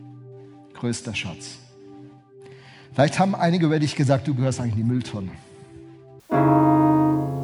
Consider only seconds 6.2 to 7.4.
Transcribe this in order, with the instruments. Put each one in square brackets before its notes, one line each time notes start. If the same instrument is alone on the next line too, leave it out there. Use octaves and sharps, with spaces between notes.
[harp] F2 C#3 E4 [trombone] D#4